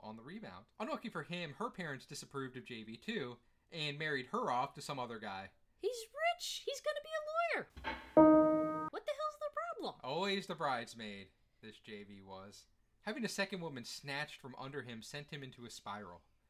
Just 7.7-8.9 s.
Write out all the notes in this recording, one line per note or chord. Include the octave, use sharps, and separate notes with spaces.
D#4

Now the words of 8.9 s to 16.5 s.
What the hell's the problem? Always the bridesmaid, this JV was. Having a second woman snatched from under him sent him into a spiral.